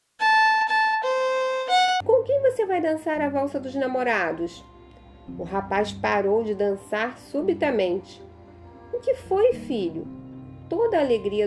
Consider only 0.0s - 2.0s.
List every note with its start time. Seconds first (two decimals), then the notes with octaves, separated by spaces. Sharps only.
0.20 A5
0.68 A5
1.04 C5
1.70 F#5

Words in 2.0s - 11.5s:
com quem você vai dançar a valsa dos namorados? O rapaz parou de dançar subitamente. O que foi, filho? toda a alegria